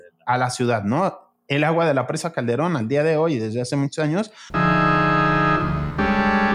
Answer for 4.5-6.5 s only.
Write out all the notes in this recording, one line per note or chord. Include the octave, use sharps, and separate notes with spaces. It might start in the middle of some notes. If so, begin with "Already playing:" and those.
D3 F3 D#4 G#4 E5
D2
G3 G#3 C#4 D4 G4 A4